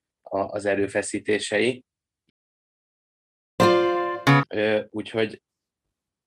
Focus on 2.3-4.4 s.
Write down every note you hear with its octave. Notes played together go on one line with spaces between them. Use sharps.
F4 C5 D5 F5
C#3 B3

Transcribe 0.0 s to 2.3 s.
a, az erőfeszítései.